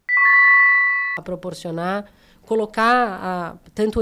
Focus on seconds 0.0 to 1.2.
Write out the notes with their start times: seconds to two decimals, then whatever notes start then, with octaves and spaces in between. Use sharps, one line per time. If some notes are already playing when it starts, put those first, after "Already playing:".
0.09 B6
0.17 C#6
0.25 A6
0.34 B6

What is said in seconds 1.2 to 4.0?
a proporcionar colocar a, tanto